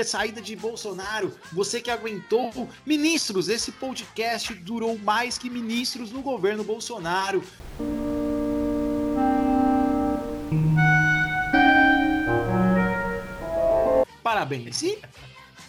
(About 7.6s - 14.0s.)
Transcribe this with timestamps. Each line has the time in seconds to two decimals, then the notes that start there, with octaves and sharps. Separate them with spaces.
7.79 A#3 D4
9.15 C4
10.52 D#3
10.77 F#5
11.53 C#4 D#4 F#5 G5
12.26 A#2
12.46 F#3
12.75 A#4
13.41 E4 G#5
13.57 C#5 D#5
13.69 G4 A4 E5
13.85 C#4 A4 C5 A#5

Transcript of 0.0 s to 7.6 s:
a saída de Bolsonaro, você que aguentou ministros. Esse podcast durou mais que ministros no governo Bolsonaro.